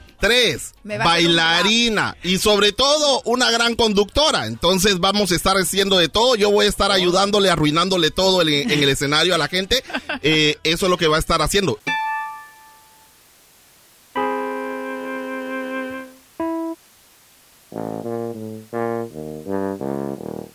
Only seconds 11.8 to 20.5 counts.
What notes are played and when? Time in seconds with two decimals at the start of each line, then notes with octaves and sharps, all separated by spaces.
11.87 A5 D6
14.16 C4 G#4 B5
16.40 E4
17.73 A1
18.04 A#2
18.34 A2
18.73 A#2
19.11 D#2
19.46 G2
19.80 C#2
20.18 D#1